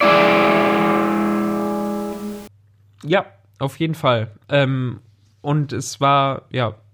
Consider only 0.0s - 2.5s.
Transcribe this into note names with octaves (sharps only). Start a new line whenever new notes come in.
G#3 E4 D5